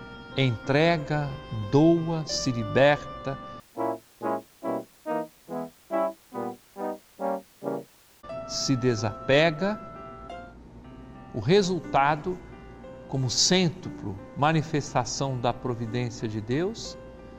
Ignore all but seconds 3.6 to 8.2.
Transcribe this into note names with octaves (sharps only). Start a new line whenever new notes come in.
A#2 A#3 C#4 E4
A#2 G#3 C#4 E4
B2 G3 A#3 C#4 E4
E3 A#3 D#4
E3 G#3 B3 E4
G3 C#4 E4
A#2 G3 B3
G3 B3 D#4
G3 A#3 C#4
C#3 E3 G3 A#3 C#4